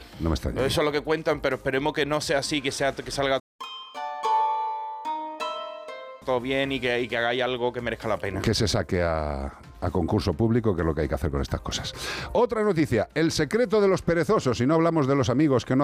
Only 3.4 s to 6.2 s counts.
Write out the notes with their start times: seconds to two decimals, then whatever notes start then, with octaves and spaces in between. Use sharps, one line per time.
3.60 C6 D#6
3.95 D5 F#5 A5
4.23 A4 B4 D5 C#6
5.05 D#4 D#6
5.40 D#5 E5 B5 C6
5.88 C5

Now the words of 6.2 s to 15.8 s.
todo bien y que, y que hagáis algo que merezca la pena. Que se saque a, a concurso público, que es lo que hay que hacer con estas cosas. Otra noticia, el secreto de los perezosos, y no hablamos de los amigos que no